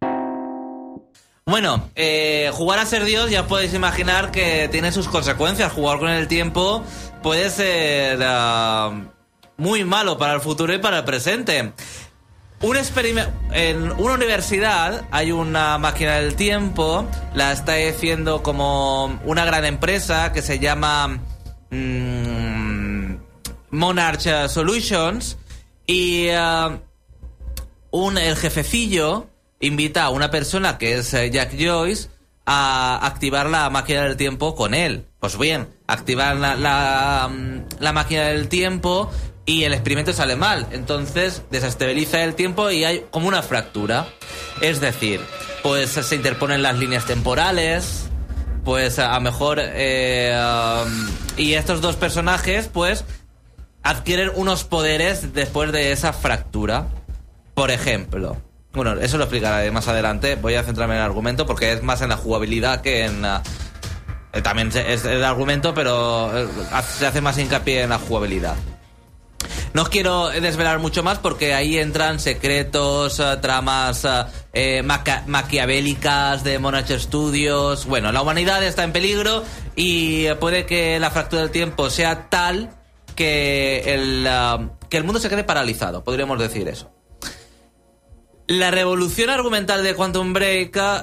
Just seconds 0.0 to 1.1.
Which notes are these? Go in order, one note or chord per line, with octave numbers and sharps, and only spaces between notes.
C4 D#4 E4 F#4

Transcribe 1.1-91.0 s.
Bueno, eh, jugar a ser Dios ya podéis imaginar que tiene sus consecuencias. Jugar con el tiempo puede ser ah, muy malo para el futuro y para el presente. Un en una universidad hay una máquina del tiempo, la está haciendo como una gran empresa que se llama mm, Monarch Solutions y ah, un el jefecillo invita a una persona que es eh, Jack Joyce a activar la máquina del tiempo con él. Pues bien, activar la, la, mm, máquina del tiempo y el experimento sale mal. Entonces desestabiliza el tiempo y hay como una fractura. Es decir, pues se interponen las líneas temporales, pues a lo mejor... eh, um, y estos dos personajes pues adquieren unos poderes después de esa fractura. Por ejemplo, bueno, eso lo explicaré más adelante. Voy a centrarme en el argumento porque es más en la jugabilidad que en. ah, eh, también es el argumento, pero eh, se hace más hincapié en la jugabilidad. No os quiero desvelar mucho más porque ahí entran secretos, eh, tramas eh, eh, maquiavélicas de Monarch Studios. Bueno, la humanidad está en peligro y puede que la fractura del tiempo sea tal que el, ah, que el mundo se quede paralizado, podríamos decir eso. La revolución argumental de Quantum Break,